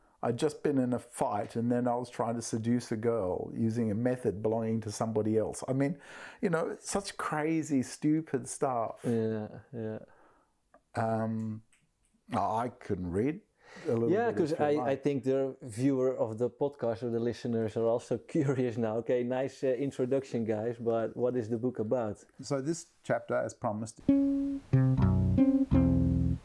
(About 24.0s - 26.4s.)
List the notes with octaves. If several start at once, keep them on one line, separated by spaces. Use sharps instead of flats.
C#4
C3
B1 F#2
C4 C#4
B1 E2 C4